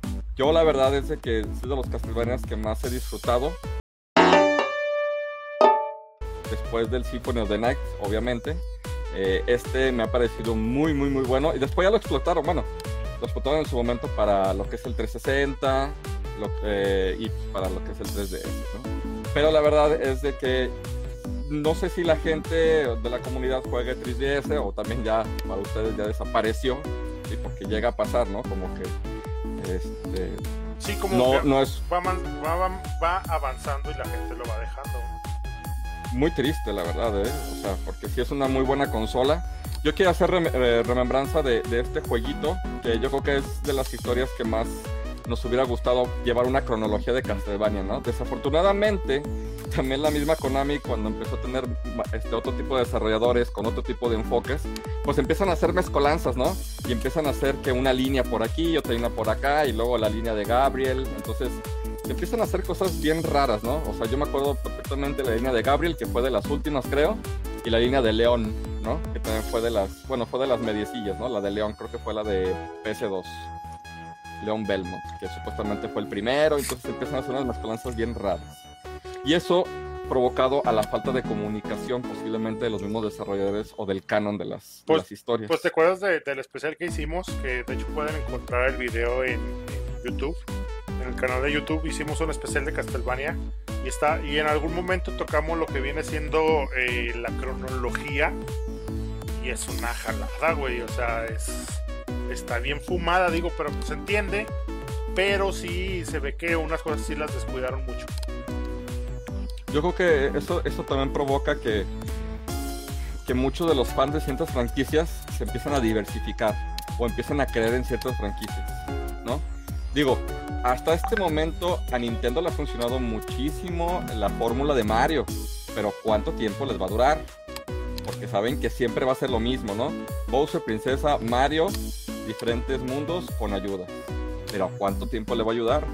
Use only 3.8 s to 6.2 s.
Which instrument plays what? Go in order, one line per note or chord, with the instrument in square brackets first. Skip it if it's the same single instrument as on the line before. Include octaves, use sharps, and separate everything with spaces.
[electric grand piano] F2 F#4 [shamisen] D4 E4 A#4
[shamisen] D4 G4 [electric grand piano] D5
[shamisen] C#5
A4 D#5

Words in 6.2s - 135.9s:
después del Symphony of the Night, obviamente. Eh, este me ha parecido muy, muy, muy bueno. Y después ya lo explotaron, bueno, lo explotaron en su momento para lo que es el 360 y para lo que es el 3DS, ¿no? Pero la verdad es de que no sé si la gente de la comunidad juegue 3DS o también ya para ustedes ya desapareció, ¿sí? porque llega a pasar, ¿no? Como que este, sí, como no, no es... va, va, va, avanzando y la gente lo va dejando. Muy triste, la verdad, ¿eh? O sea, porque si es una muy buena consola. Yo quiero hacer eh, remembranza de, este jueguito, que yo creo que es de las historias que más nos hubiera gustado llevar una cronología de Castlevania, ¿no? Desafortunadamente, también la misma Konami cuando empezó a tener este otro tipo de desarrolladores con otro tipo de enfoques, pues empiezan a hacer mezcolanzas, ¿no? Y empiezan a hacer que una línea por aquí, otra línea por acá, y luego la línea de Gabriel, entonces empiezan a hacer cosas bien raras, ¿no? O sea, yo me acuerdo perfectamente de la línea de Gabriel, que fue de las últimas, creo, y la línea de León, ¿no? Que también fue de las, bueno, fue de las mediecillas, ¿no? La de León creo que fue la de PS2. León Belmont, que supuestamente fue el primero, entonces empiezan a hacer unas mezcolanzas bien raras. Y eso provocado a la falta de comunicación posiblemente de los mismos desarrolladores o del canon de las, pues, historias. Pues te acuerdas del especial que hicimos, que de hecho pueden encontrar el video en, YouTube. En el canal de YouTube hicimos un especial de Castlevania y está y en algún momento tocamos lo que viene siendo eh, la cronología es una jalada, güey, o sea, es está bien fumada, digo, pero se entiende, pero sí se ve que unas cosas sí las descuidaron mucho. Yo creo que eso, eso también provoca que, que muchos de los fans de ciertas franquicias se empiezan a diversificar o empiezan a creer en ciertas franquicias, ¿no? Digo, hasta este momento a Nintendo le ha funcionado muchísimo la fórmula de Mario, pero ¿cuánto tiempo les va a durar? Porque saben que siempre va a ser lo mismo, ¿no? Bowser, Princesa, Mario, diferentes mundos con ayuda. Pero ¿a cuánto tiempo le va a ayudar?